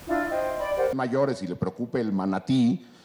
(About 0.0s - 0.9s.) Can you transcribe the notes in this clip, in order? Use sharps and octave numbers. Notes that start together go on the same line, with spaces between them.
D4 E4 F4
C5 D#5 G5
D5 B5
G4 A#4 C5 F#5